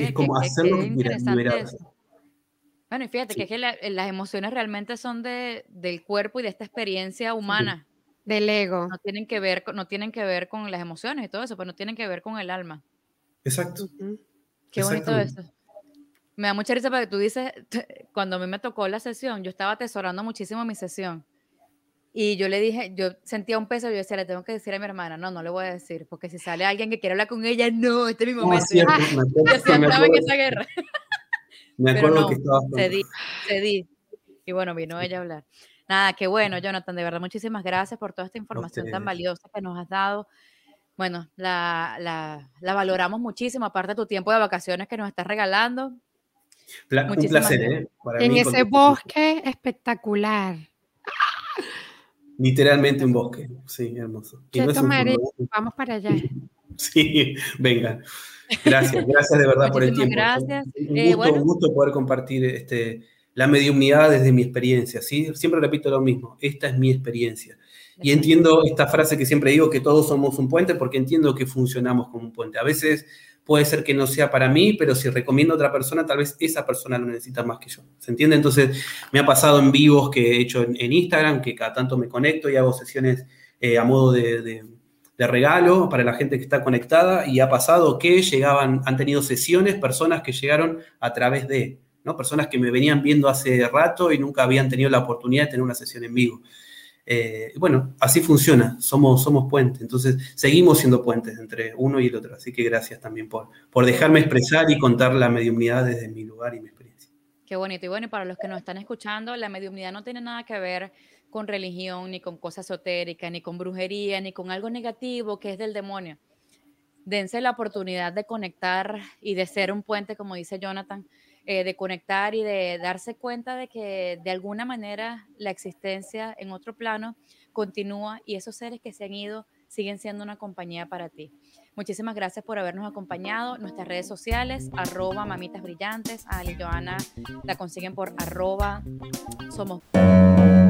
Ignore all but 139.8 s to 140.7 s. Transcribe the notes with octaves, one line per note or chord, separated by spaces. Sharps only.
F#2
F#2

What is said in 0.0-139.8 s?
es como hacer lo que quieran. Bueno, y fíjate que, es que las emociones realmente son de, del cuerpo y de esta experiencia humana. Del ego. No tienen, que ver, no tienen que ver con las emociones y todo eso, pero no tienen que ver con el alma. Exacto. Qué bonito eso. Me da mucha risa porque tú dices, cuando a mí me tocó la sesión, yo estaba atesorando muchísimo mi sesión. Y yo le dije, yo sentía un peso yo decía, le tengo que decir a mi hermana, no, no le voy a decir, porque si sale alguien que quiere hablar con ella, no, este es mi momento. yo estaba en esa guerra. Me acuerdo que estaba. Cedí, cedí. Y bueno, vino ella a hablar. Nada, qué bueno, Jonathan, de verdad, muchísimas gracias por toda esta información tan valiosa que nos has dado. Bueno, la, la, la, valoramos muchísimo, aparte de tu tiempo de vacaciones que nos estás regalando. Un placer, ¿eh? en ese bosque espectacular. Literalmente un bosque, sí, hermoso. vamos para allá. Sí, venga. Gracias, gracias de verdad por el tiempo. Gracias. Un eh, gusto, un gusto poder compartir este, la mediumnidad desde mi experiencia, ¿sí? Siempre repito lo mismo, esta es mi experiencia. Y entiendo esta frase que siempre digo, que todos somos un puente, porque entiendo que funcionamos como un puente. A veces puede ser que no sea para mí, pero si recomiendo a otra persona, tal vez esa persona lo necesita más que yo. ¿Se entiende? Entonces, me ha pasado en vivos que he hecho en, Instagram, que cada tanto me conecto y hago sesiones eh, a modo de, regalo para la gente que está conectada, y ha pasado que llegaban, han tenido sesiones, personas que llegaron a través de, ¿no? Personas que me venían viendo hace rato y nunca habían tenido la oportunidad de tener una sesión en vivo. Eh, bueno, así funciona, somos, somos puentes, entonces seguimos siendo puentes entre uno y el otro, así que gracias también por, por dejarme expresar y contar la mediumnidad desde mi lugar y mi experiencia. Qué bonito, y bueno, y para los que nos están escuchando, la mediumnidad no tiene nada que ver con religión, ni con cosas esotéricas, ni con brujería, ni con algo negativo que es del demonio. Dense la oportunidad de conectar y de ser un puente, como dice Jonathan, eh, de conectar y de darse cuenta de que de alguna manera la existencia en otro plano continúa y esos seres que se han ido siguen siendo una compañía para ti. Muchísimas gracias por habernos acompañado. Nuestras redes sociales, arroba mamitas brillantes. A Ali Joana la consiguen por arroba somos